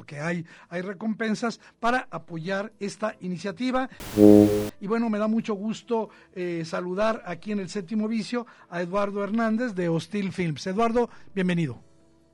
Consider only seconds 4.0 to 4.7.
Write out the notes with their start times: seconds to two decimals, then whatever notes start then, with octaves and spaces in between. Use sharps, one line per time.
4.16 G#2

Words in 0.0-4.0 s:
que hay, hay recompensas para apoyar esta iniciativa.